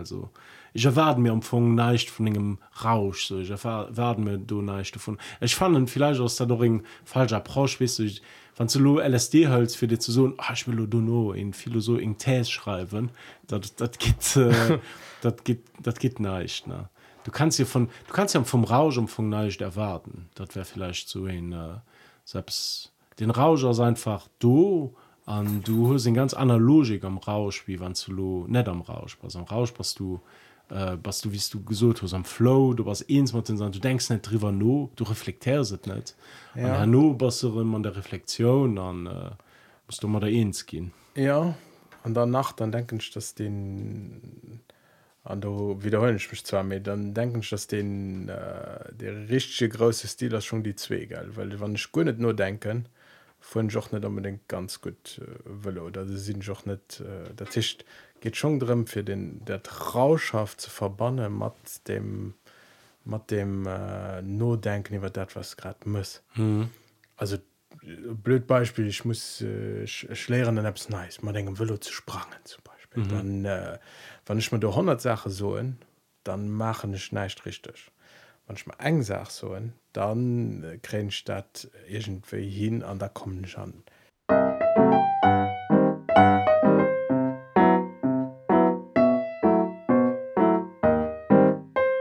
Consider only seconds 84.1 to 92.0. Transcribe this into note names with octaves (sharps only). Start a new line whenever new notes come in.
C2 D#5
E5
C3 F#3 A3
G5
G2 F#5
D#3 G3 C4
E5
G2 F#5
D#5
D#3 G3 C4
C5
C3
F#3 B3 E4
C3
F#3 B3 E4
B2 E5
F#3 A3 E4
B2 C5
F#3 A3 E4
D#2 D#5
D#3 G3 C4
C5